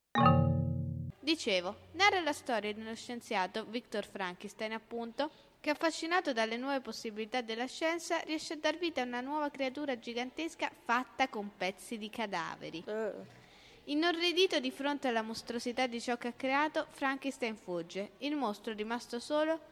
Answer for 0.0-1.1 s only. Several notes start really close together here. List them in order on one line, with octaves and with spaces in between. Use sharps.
A#3 C3 E3 F#2 D#3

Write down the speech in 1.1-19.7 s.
Dicevo, narra la storia di uno scienziato, Victor Frankenstein appunto, che affascinato dalle nuove possibilità della scienza riesce a dar vita a una nuova creatura gigantesca fatta con pezzi di cadaveri. Inorridito di fronte alla mostruosità di ciò che ha creato, Frankenstein fugge. Il mostro, rimasto solo,